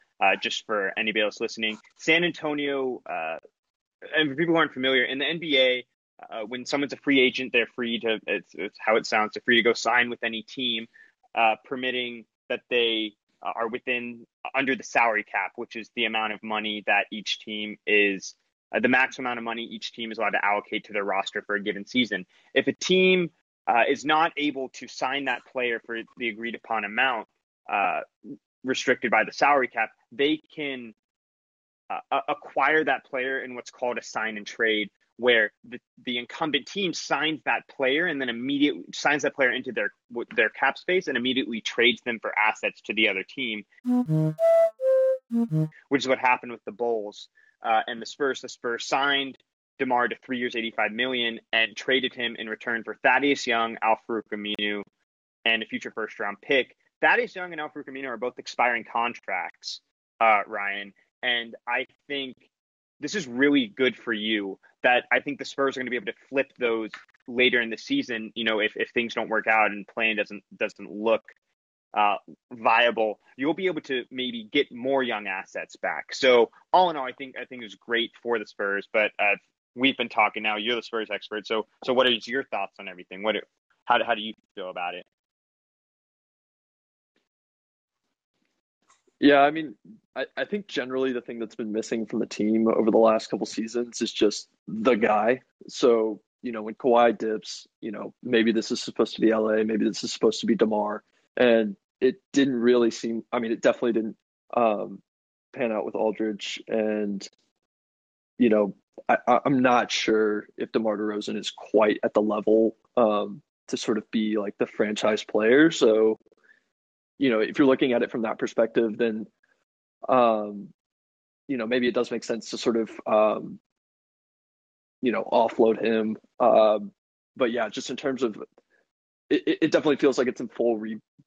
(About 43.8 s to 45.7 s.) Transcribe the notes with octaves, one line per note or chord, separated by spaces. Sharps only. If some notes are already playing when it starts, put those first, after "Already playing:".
B3
D#3
E5
C5
A#3
D#3